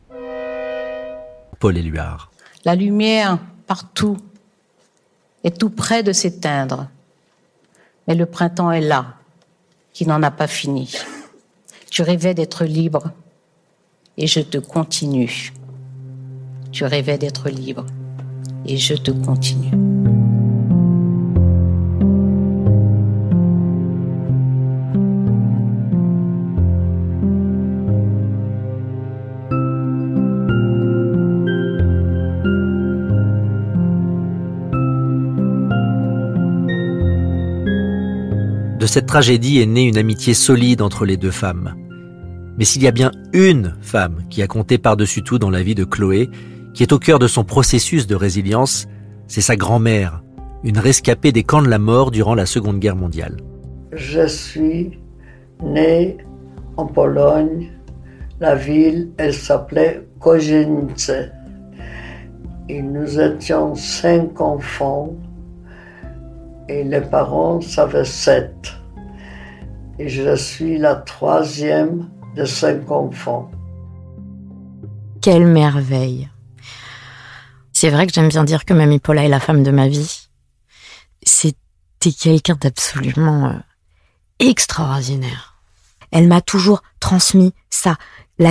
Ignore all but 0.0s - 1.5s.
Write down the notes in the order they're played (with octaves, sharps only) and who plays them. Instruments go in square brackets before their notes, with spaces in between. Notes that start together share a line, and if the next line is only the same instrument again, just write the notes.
[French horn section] C4 B4 D#5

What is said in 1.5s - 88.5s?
Paul Éluard. La lumière, partout, est tout près de s'éteindre. Mais le printemps est là, qui n'en a pas fini. Tu rêvais d'être libre, et je te continue. Tu rêvais d'être libre et je te continue. Cette tragédie est née une amitié solide entre les deux femmes. Mais s'il y a bien une femme qui a compté par-dessus tout dans la vie de Chloé, qui est au cœur de son processus de résilience, c'est sa grand-mère, une rescapée des camps de la mort durant la Seconde Guerre mondiale. Je suis née en Pologne. La ville, elle s'appelait Kozienice. Et nous étions cinq enfants et les parents avaient sept. Et je suis la troisième de cinq enfants. Quelle merveille c'est vrai que j'aime bien dire que Mamie Paula est la femme de ma vie. C'était quelqu'un d'absolument euh, extraordinaire. Elle m'a toujours transmis ça, la